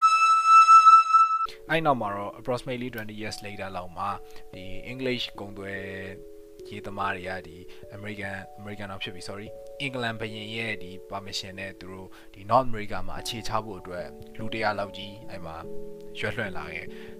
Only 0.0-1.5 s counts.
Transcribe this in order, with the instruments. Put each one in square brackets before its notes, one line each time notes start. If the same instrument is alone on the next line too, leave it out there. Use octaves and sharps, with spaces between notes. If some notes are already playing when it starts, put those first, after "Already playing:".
[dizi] E6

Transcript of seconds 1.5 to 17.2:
အဲ့နောက်မှာတော့ approximately 20 years later လောက်မှာ ဒီ English ဂုံသွဲ ရေးသမားတွေကဒီ American American တော့ဖြစ်ပြီ sorry England ဘရင်ရဲ့ဒီ permission နဲ့သူတို့ဒီ North America မှာအခြေချဖို့အတွက် လူတရာလောက်ကြီးအဲ့မှာရွှဲလွှင့်လာခဲ့